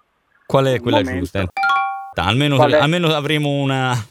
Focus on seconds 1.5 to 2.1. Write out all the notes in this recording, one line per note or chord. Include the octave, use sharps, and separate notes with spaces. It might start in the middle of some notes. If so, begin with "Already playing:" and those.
G5
F6
C#6
G5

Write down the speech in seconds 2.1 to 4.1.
Almeno, almeno, avremo una,